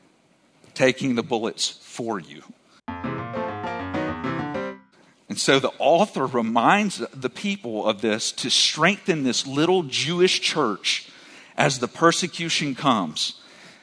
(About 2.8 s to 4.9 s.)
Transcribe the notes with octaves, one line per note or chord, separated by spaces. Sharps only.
F2
C3 E3 G#3
A#2
F3 A3 C4
G#2
F3 A#3
F#2
D#3 F#3 B3 D#4
E2
C3 E3
D3
G3 C4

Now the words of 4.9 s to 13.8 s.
And so the author reminds the people of this to strengthen this little Jewish church as the persecution comes.